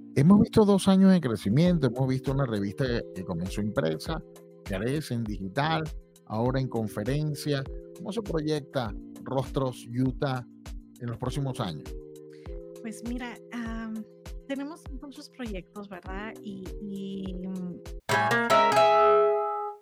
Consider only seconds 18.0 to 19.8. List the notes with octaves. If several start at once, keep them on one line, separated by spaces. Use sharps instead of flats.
A2 G3 G#5
A#3
G#3 C#4 A#4 E5
G#4 E5